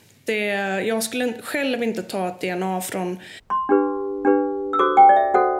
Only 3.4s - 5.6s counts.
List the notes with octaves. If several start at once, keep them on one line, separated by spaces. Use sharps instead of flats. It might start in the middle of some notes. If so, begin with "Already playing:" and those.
C6
D4 G4 B4
D4 G4 B4
E6
F#4 A4 C5 D6
G5
D5
E5
F#4 A4 C5 F#5